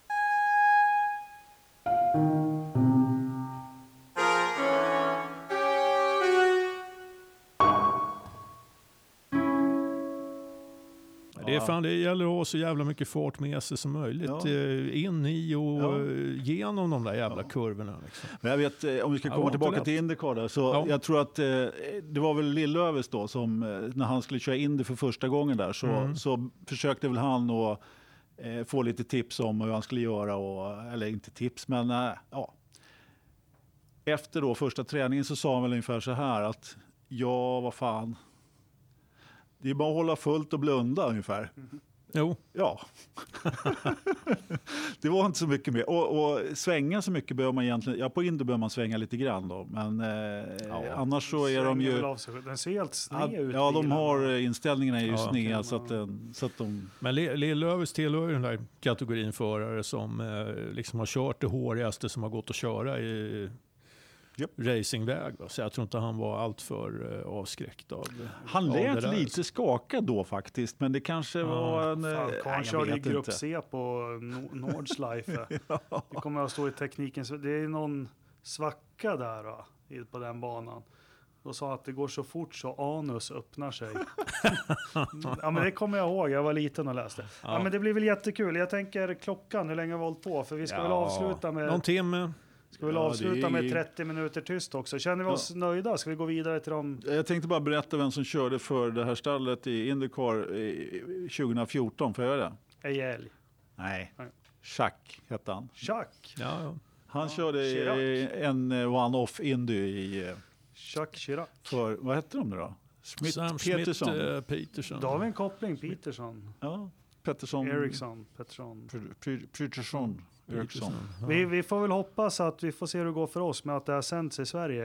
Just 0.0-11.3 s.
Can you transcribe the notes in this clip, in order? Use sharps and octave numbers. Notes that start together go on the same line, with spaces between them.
G#5
F5
D#3
C3
F3 A#3 G#4 A#4
D3 E3 C#4
C#4 G4
F#4
C#6
C#4 E4